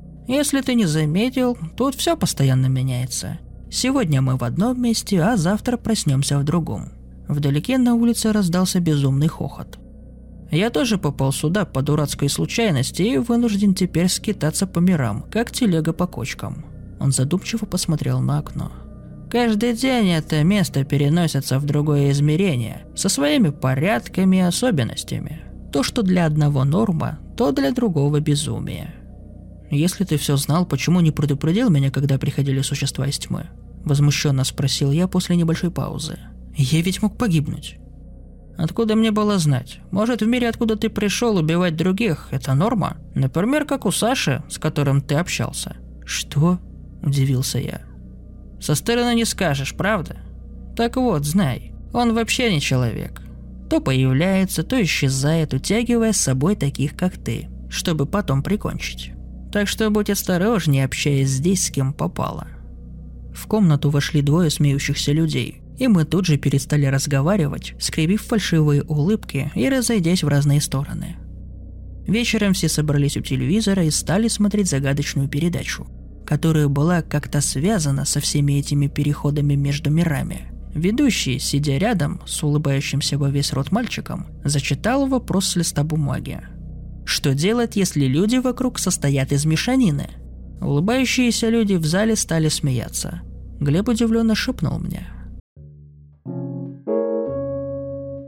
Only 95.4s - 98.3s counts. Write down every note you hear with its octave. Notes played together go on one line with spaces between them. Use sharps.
D2
C3 F3 C#4
A3 E4 G#4 A#4 C#5
E2 C3 C#4 C#5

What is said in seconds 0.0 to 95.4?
«Если ты не заметил, тут все постоянно меняется. Сегодня мы в одном месте, а завтра проснемся в другом. Вдалеке на улице раздался безумный хохот. Я тоже попал сюда по дурацкой случайности и вынужден теперь скитаться по мирам, как телега по кочкам. Он задумчиво посмотрел на окно. Каждый день это место переносится в другое измерение, со своими порядками и особенностями. То, что для одного норма, то для другого безумие. Если ты все знал, почему не предупредил меня, когда приходили существа из тьмы? Возмущенно спросил я после небольшой паузы. Я ведь мог погибнуть. Откуда мне было знать? Может, в мире, откуда ты пришел, убивать других– это норма? Например, как у Саши, с которым ты общался. Что? Удивился я. Со стороны не скажешь, правда? Так вот, знай, он вообще не человек. То появляется, то исчезает, утягивая с собой таких, как ты, чтобы потом прикончить. Так что будь осторожнее, общаясь здесь с кем попало– в комнату вошли двое смеющихся людей, и мы тут же перестали разговаривать, скривив фальшивые улыбки и разойдясь в разные стороны. Вечером все собрались у телевизора и стали смотреть загадочную передачу, которая была как-то связана со всеми этими переходами между мирами. Ведущий, сидя рядом с улыбающимся во весь рот мальчиком, зачитал вопрос с листа бумаги. Что делать, если люди вокруг состоят из мешанины– Улыбающиеся люди в зале стали смеяться. Глеб удивленно шепнул мне.